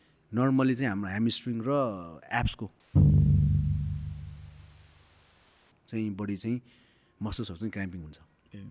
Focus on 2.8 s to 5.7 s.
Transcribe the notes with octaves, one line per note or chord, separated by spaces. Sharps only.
F#1 D2 G2 D3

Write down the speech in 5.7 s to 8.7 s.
चाहिँ बढी चाहिँ मसल्सहरू चाहिँ क्राम्पिङ हुन्छ।